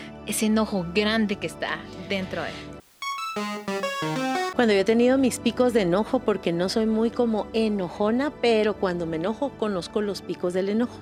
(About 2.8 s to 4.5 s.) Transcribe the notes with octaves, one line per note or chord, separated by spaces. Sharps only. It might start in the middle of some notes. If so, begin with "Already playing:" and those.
C#6
E6
G#3
G3
C#5
D#3
C4
F#4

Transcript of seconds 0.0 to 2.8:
ese enojo grande que está dentro de él.